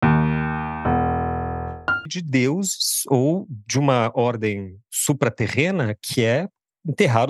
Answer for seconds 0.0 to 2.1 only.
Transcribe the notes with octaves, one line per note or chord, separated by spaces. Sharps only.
D#2
E1
F6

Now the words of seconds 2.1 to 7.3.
de Deus ou de uma ordem supraterrena que é enterrar